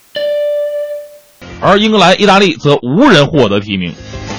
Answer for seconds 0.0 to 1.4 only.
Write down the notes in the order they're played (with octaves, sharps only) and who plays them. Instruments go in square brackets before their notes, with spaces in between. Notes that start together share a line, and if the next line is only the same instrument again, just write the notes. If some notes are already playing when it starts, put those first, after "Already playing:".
[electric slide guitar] D5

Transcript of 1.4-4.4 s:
而英格兰、意大利则无人获得提名。